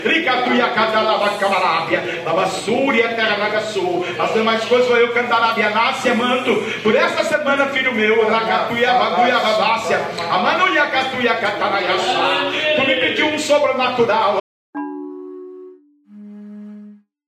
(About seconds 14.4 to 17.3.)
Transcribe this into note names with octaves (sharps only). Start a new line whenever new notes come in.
D4 F#4 B5
G#3